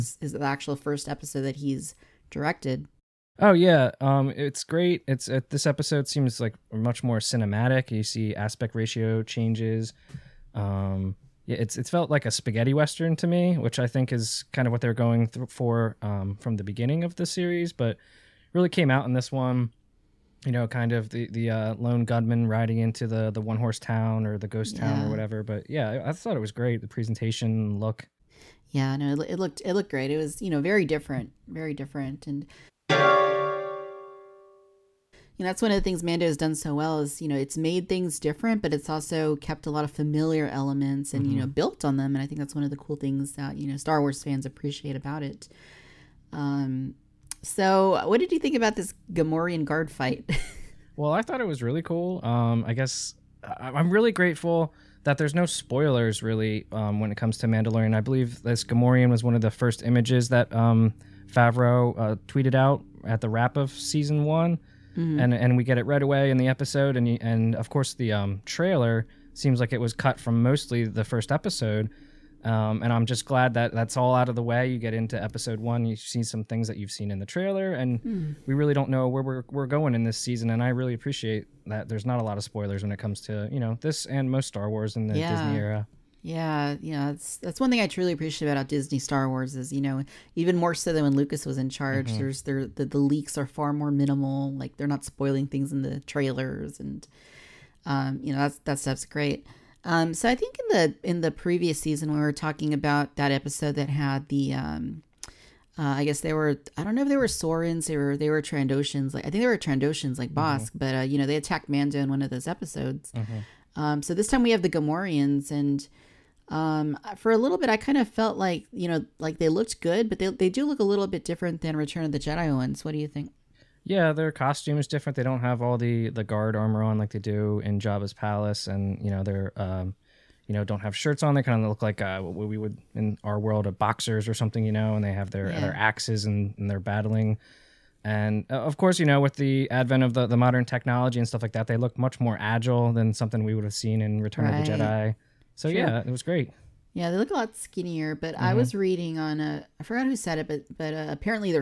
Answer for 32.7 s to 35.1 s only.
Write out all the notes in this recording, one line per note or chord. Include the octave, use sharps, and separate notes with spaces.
G4 C#5 D5 F5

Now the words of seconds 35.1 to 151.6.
you know, that's one of the things Mando has done so well is, you know, it's made things different, but it's also kept a lot of familiar elements and, mm-hmm. you know, built on them. And I think that's one of the cool things that, you know, Star Wars fans appreciate about it. Um, so what did you think about this Gamorrean guard fight? well, I thought it was really cool. Um, I guess I'm really grateful that there's no spoilers really um, when it comes to Mandalorian. I believe this Gamorrean was one of the first images that um, Favreau uh, tweeted out at the wrap of season one mm-hmm. and and we get it right away in the episode, and and of course the um, trailer seems like it was cut from mostly the first episode. Um, and I'm just glad that that's all out of the way. You get into episode one, you see some things that you've seen in the trailer, and mm. we really don't know where we're, we're going in this season. And I really appreciate that there's not a lot of spoilers when it comes to you know this and most Star Wars in the yeah. Disney era. Yeah, yeah, that's that's one thing I truly appreciate about Disney Star Wars is you know even more so than when Lucas was in charge. Mm-hmm. There's there the, the leaks are far more minimal. Like they're not spoiling things in the trailers, and um, you know that's that stuff's great. Um, so I think in the in the previous season we were talking about that episode that had the um, uh, I guess they were I don't know if they were Saurians they were they were Trandoshans like I think they were Trandoshans like Bossk mm-hmm. but uh, you know they attacked Mando in one of those episodes. Mm-hmm. Um, so this time we have the Gamorreans and um, for a little bit, I kind of felt like you know, like they looked good, but they they do look a little bit different than Return of the Jedi ones. What do you think? Yeah, their costume is different. They don't have all the the guard armor on like they do in Jabba's palace, and you know they're um, you know don't have shirts on. They kind of look like uh, what we would in our world of boxers or something, you know. And they have their yeah. their axes and, and they're battling. And uh, of course, you know, with the advent of the, the modern technology and stuff like that, they look much more agile than something we would have seen in Return right. of the Jedi. So sure. yeah, it was great. Yeah, they look a lot skinnier, but mm-hmm. I was reading on a I forgot who said it, but but uh, apparently they're